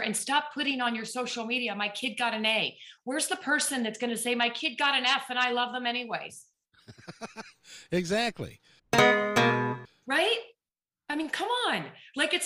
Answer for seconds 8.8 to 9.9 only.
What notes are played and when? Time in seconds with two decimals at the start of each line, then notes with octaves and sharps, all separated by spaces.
8.93 A#3
8.98 G#3 B3
9.36 B2 A#3